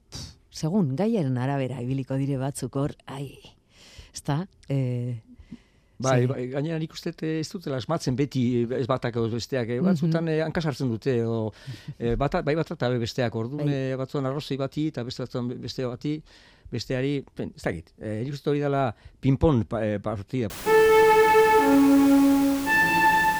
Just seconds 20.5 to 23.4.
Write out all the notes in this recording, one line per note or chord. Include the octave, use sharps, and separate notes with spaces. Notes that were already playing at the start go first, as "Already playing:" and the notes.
A4
C#4
A5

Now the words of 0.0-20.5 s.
pff, segun, gaiaren arabera ibiliko dire batzuk hor, ai, ez da, e, Bai, bai, gainera nik uste eh, ez dutela esmatzen beti eh, ez batak edo besteak, eh, batzutan eh, hankas hartzen dute, o, eh, bata, bai bat eta besteak, orduan Bai. eh, batzuan arrozei bati eta beste batzuan beste bati, besteari, pen, ez dakit, eh, nik uste hori dela pinpon pa, eh, partida